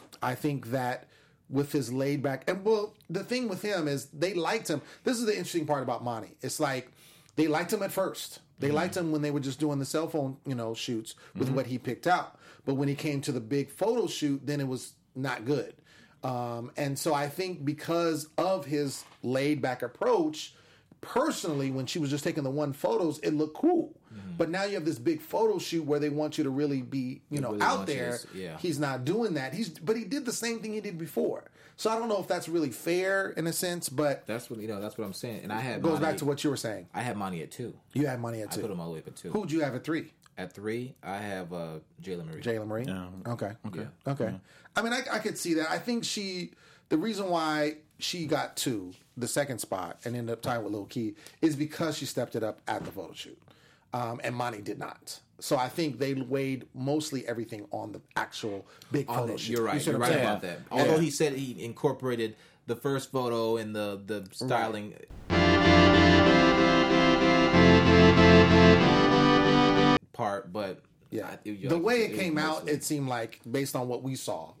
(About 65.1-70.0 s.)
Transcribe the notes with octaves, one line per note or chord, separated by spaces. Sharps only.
F2 E3 G3 D4 F4
F2 E3 G3 D4 F4
F2 E3 G3 D4 F4
E3 G3 C4 F4
E3 G3 C4 F4
E3 G3 C4 F4
E3 G3 C4 F4
F2 C3 F3 A3 E4
F2 C3 F3 A3 E4
F2 C3 F3 A3 E4
F2 C3 F3 A3 E4
D3 G3 B3
D3 G3 B3
D3 G3 B3
D3 G3 B3